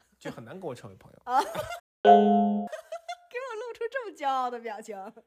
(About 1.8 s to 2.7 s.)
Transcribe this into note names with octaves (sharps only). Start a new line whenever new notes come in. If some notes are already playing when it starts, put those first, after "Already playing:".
G#3 A4 C5 F5 F#5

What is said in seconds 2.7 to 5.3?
给我露出这么骄傲的表情